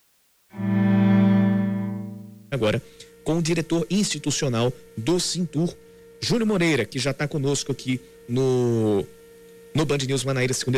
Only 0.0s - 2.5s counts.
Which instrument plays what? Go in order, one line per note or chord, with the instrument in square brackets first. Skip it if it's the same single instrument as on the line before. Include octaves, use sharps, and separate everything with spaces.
[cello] A2 G3